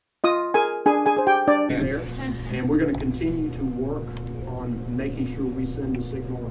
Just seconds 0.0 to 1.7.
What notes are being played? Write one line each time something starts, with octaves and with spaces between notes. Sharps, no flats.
F4 D#5 D#6
G#4 A#4 G#5
D4 G#4 G#5
G#4 G#5
G#4 C5
G4 G5
D4 D5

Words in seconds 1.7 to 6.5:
there. And we're going to continue to work on making sure we send the signal